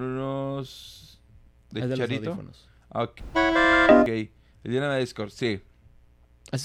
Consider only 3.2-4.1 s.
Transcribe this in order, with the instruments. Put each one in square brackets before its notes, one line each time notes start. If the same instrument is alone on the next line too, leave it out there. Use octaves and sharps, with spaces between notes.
[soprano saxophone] E4 [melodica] C#5 F#5 B5
[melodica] C5 D5 F5
[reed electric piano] F6
[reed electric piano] B3 D4 G4 [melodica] F4 [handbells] D#5